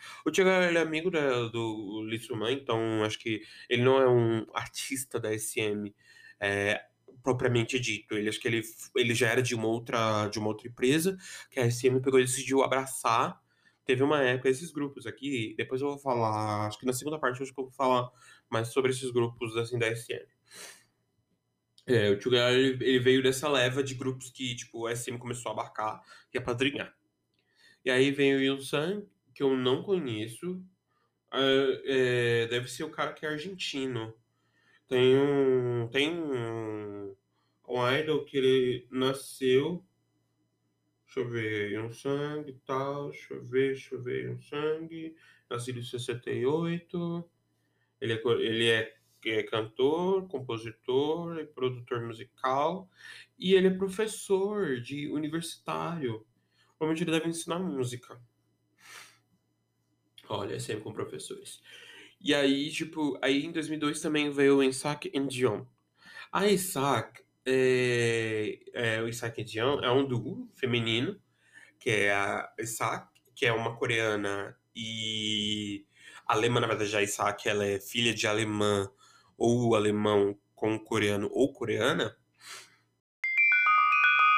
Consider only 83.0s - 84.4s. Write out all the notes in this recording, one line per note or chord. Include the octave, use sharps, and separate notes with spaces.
C7
D7
F#6
D#6
D6
D#7
F#6
D#6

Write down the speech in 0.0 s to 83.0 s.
O Tio é amigo da- do Lee Soo-man, então acho que ele não é um artista da SM é, propriamente dito. Ele acho que ele, ele já era de uma outra de uma outra empresa que a SM pegou e decidiu abraçar. Teve uma época esses grupos aqui. Depois eu vou falar, acho que na segunda parte eu vou falar mais sobre esses grupos assim da SM. É, o Tio ele, ele veio dessa leva de grupos que, tipo, o SM começou a abarcar e apadrinhar. E aí vem o Yun-Sang, que eu não conheço. É, é, deve ser o cara que é argentino. Tem um. Tem um. Um idol que ele nasceu. Eu ver. Yun-Sang e tal. Deixa eu ver. Yun-Sang. Nascido em 68. Ele é, ele é, é cantor, compositor e produtor musical. E ele é professor de universitário. Provavelmente ele deve ensinar música. Olha, sempre com professores. E aí, tipo, aí em 2002 também veio o Isak Dion. A Isak, é, é, o Isak Dion é um duo feminino, que é a Isak, que é uma coreana e alemã, na verdade, a Isak, ela é filha de alemã ou alemão com coreano ou coreana,